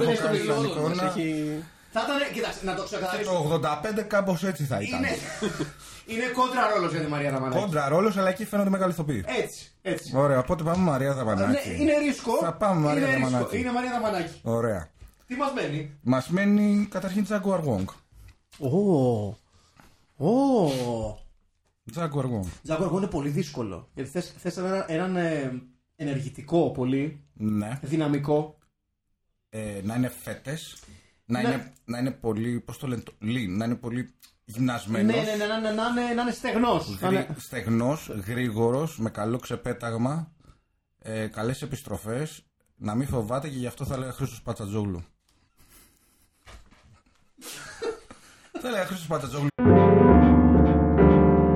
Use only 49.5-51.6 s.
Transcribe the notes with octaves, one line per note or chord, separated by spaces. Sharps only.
B3
G2 D3 F3 G#3
G3
G#3
B3
D#2 D3 F3 B3
D#2 D3 F3
D#2 D3 F3 G3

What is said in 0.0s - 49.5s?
έχω είναι στο κάνει μυαλό σαν μας. εικόνα. Έχει... Θα ήταν, κοίταξε, να το ξεκαθαρίσω. Το 85 κάπως έτσι θα ήταν. Είναι, είναι κόντρα ρόλος για τη Μαρία Δαμανάκη. Κόντρα ρόλος, αλλά εκεί φαίνονται μεγάλοι ηθοποιοί. Έτσι, έτσι. Ωραία, οπότε πάμε Μαρία Δαβανάκη. Ναι, είναι ρίσκο. Θα πάμε Μαρία είναι ρίσκο. Δαμανάκη. Είναι Μαρία Δαμανάκη. Ωραία. Τι μας μένει; Μας μένει καταρχήν Τζάγκο Αργόγκ. Ω. Ω. Τζάγκο Αργόγκ. Τζάγκο είναι πολύ δύσκολο. Γιατί θες, θες έναν, έναν ε, ενεργητικό πολύ, Ναι. δυναμικό. Ε, να είναι φέτες. Να, Ναι. είναι, να είναι πολύ, πώς το λένε, το, lean, να είναι πολύ Ναι, γυμνασμένος. ναι, ναι, να, να, να, είναι- να είναι στεγνός. Να Γρη, είναι- στεγνός, γρήγορος, με καλό ξεπέταγμα, ε, καλές επιστροφές, να μην φοβάται και γι' αυτό θα έλεγα Χρήστος Πατσατζόγλου. Θα έλεγα Χρήστος Πατσατζόγλου